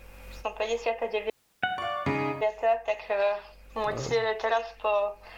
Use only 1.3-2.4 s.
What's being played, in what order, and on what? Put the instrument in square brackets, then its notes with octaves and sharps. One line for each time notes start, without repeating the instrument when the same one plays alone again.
[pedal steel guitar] F#5
[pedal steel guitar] D5 [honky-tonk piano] F5 C#6
[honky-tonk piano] C#3 [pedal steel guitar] D#4 G#4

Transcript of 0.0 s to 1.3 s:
Som 59.